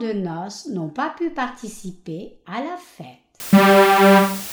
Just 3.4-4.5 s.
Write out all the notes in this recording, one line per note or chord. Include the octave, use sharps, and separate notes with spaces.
G3